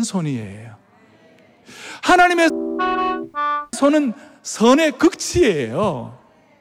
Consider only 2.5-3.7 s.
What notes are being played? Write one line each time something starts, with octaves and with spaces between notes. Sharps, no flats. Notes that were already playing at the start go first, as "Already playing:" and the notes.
Already playing: B3 E4 G4 D5
F#4
F#4
D4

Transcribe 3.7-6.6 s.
손은 선의 극치예요.